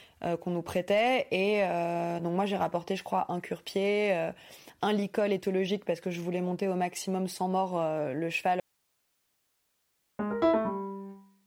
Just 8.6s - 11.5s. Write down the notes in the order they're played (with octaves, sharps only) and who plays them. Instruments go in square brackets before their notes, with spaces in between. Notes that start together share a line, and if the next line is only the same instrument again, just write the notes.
[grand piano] G#3
A#4
E4
A3
G3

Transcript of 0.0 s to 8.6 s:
euh, qu'on nous prêtait. Et donc moi j'ai rapporté je crois un cure-pied un licol éthologique parce que je voulais monter au maximum sans mort euh, le cheval